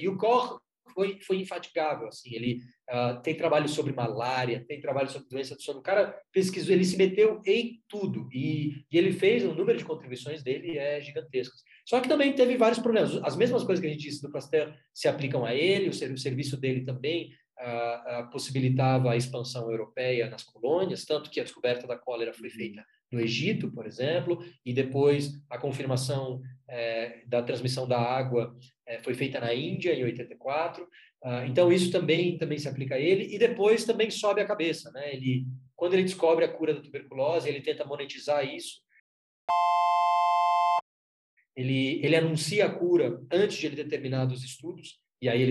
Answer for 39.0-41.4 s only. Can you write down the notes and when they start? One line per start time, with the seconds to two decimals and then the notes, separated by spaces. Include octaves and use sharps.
39.49 F5 A5 C6